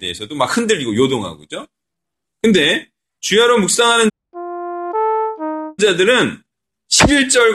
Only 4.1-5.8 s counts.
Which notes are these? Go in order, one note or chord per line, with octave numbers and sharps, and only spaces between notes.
F4
A4
D#4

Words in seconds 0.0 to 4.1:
대해서도 막 흔들리고 요동하고 그죠? 근데 주야로 묵상하는